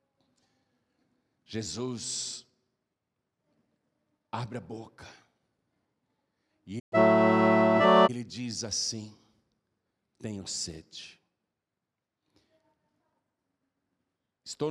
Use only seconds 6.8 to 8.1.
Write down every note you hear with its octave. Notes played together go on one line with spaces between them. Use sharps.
A2 F#3 A3 E5
F#3 A3 D5